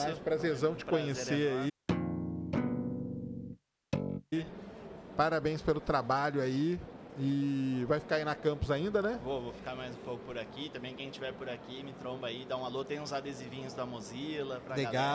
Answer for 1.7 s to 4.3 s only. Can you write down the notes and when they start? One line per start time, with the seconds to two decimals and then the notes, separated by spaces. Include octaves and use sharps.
1.89 F2 A#2 D#3
2.53 F#1 A#2 D3 B3
3.93 F#1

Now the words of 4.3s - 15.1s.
aí. Parabéns pelo trabalho aí. E vai ficar aí na campus ainda, né? Vou, vou ficar mais um pouco por aqui. Também quem estiver por aqui, me tromba aí, dá um alô. Tem uns adesivinhos da Mozilla pra Legal,